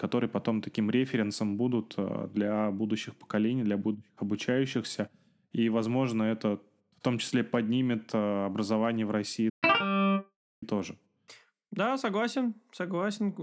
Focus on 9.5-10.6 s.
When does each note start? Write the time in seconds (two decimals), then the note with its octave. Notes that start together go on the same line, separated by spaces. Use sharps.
9.64 E4
9.69 G4
9.75 A#4
9.80 G3